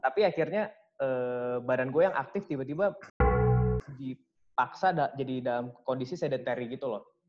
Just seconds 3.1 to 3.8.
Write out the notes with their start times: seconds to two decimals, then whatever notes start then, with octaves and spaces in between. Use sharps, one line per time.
3.20 B1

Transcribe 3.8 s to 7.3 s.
dipaksa da jadi dalam kondisi sedentary gitu loh